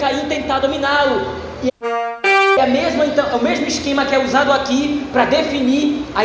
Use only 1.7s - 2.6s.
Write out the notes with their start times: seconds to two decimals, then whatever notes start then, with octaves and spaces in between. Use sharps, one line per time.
1.83 A#3
2.24 G4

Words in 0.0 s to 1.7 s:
Caim tentar dominá-lo. E